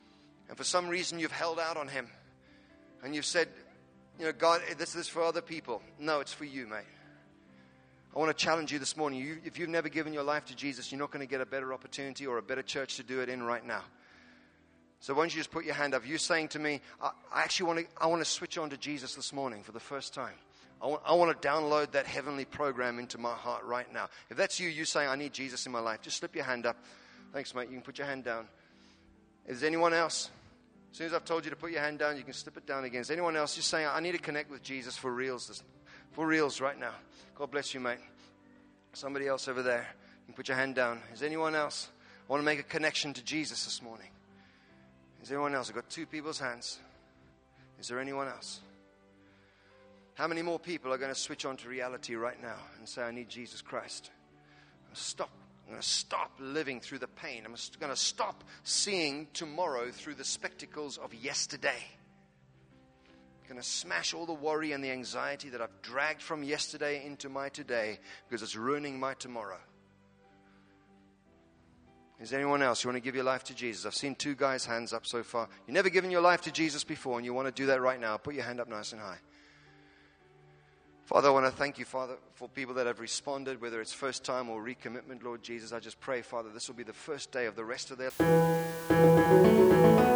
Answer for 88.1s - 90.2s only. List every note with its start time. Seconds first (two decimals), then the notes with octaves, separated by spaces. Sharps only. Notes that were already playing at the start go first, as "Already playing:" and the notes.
88.20 E3
88.90 E3
89.03 E3
89.17 E3
89.31 F#3
89.44 A3
89.58 F#3
89.71 E3
89.84 A3
89.98 B3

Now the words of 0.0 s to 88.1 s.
And for some reason, you've held out on Him. And you've said, you know, God, this is for other people. No, it's for you, mate. I want to challenge you this morning. You, if you've never given your life to Jesus, you're not going to get a better opportunity or a better church to do it in right now. So why don't you just put your hand up? You're saying to me, I, I actually want to, I want to switch on to Jesus this morning for the first time. I want, I want to download that heavenly program into my heart right now. If that's you, you saying, I need Jesus in my life, just slip your hand up. Thanks, mate. You can put your hand down. Is anyone else? As soon as I've told you to put your hand down, you can slip it down again. Is anyone else just saying, I need to connect with Jesus for reals, for reals right now? God bless you, mate. Somebody else over there, you can put your hand down. Is anyone else? I want to make a connection to Jesus this morning. Is there anyone else? I've got two people's hands. Is there anyone else? How many more people are going to switch on to reality right now and say, I need Jesus Christ? Stop I'm going to stop living through the pain. I'm going to stop seeing tomorrow through the spectacles of yesterday. I'm going to smash all the worry and the anxiety that I've dragged from yesterday into my today because it's ruining my tomorrow. Is anyone else? You want to give your life to Jesus? I've seen two guys' hands up so far. You've never given your life to Jesus before and you want to do that right now. Put your hand up nice and high. Father, I want to thank you, Father, for people that have responded, whether it's first time or recommitment, Lord Jesus. I just pray, Father, this will be the first day of the rest of their